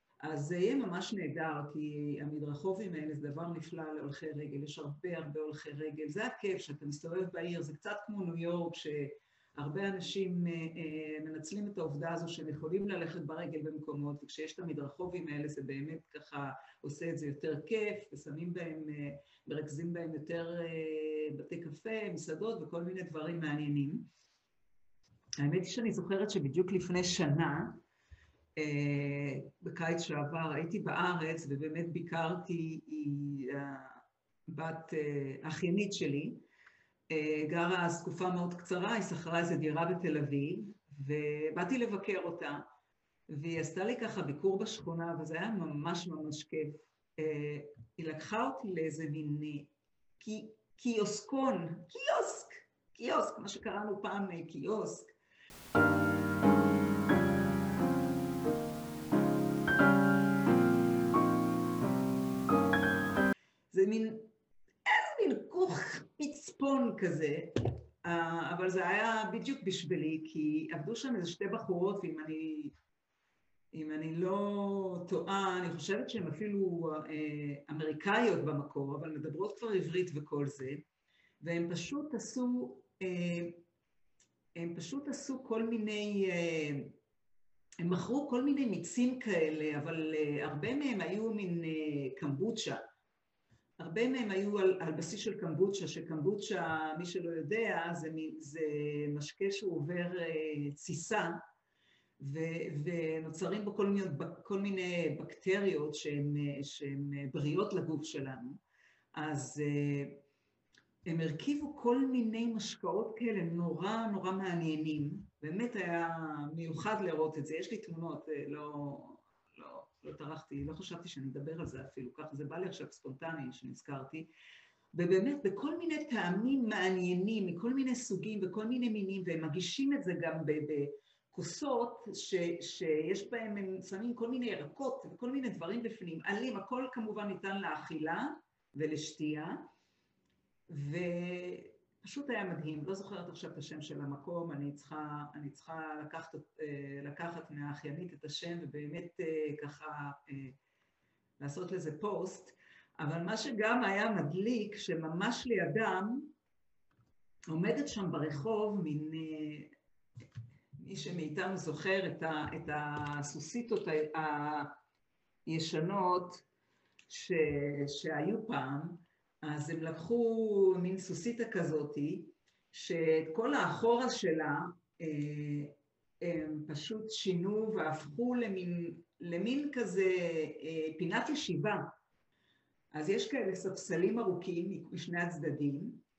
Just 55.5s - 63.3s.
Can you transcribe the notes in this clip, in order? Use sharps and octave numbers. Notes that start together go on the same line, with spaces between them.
G2 D#3 G3 A#3 F6
G2 D#3 G#3 C#4
F2 C#3 G3 G#6
C#3 F3 C4
D#3 A#3 D#4
C#3 F3 G#3 D#4
G6
C#3 G3 C#4 F6
A#2 F3 C4
A#2 F3 C4 D#4 C#6
C3 G3 C4
G2 D#3 A#3 C#4 D#6
G#6
G6
G3 C4 G6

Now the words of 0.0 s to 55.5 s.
אז זה יהיה ממש נהדר, כי המדרחובים האלה זה דבר נפלא להולכי רגל, יש הרבה הרבה הולכי רגל, זה הכיף שאתה מסתובב בעיר, זה קצת כמו ניו יורק, שהרבה אנשים אה, אה, מנצלים את העובדה הזו שהם יכולים ללכת ברגל במקומות, וכשיש את המדרחובים האלה זה באמת ככה עושה את זה יותר כיף, ושמים בהם, אה, מרכזים בהם יותר בתי קפה, מסעדות וכל מיני דברים מעניינים. האמת היא שאני זוכרת שבדיוק לפני שנה, אה, בקיץ שעבר, הייתי בארץ ובאמת ביקרתי, היא הבת אה, האחיינית שלי, אה, גרה אז תקופה מאוד קצרה, היא שכרה איזו דירה בתל אביב, ובאתי לבקר אותה, והיא עשתה לי ככה ביקור בשכונה, וזה היה ממש ממש כיף. היא לקחה אותי לאיזה מין קיוסקון, קיוסק, קיוסק, מה שקראנו פעם קיוסק,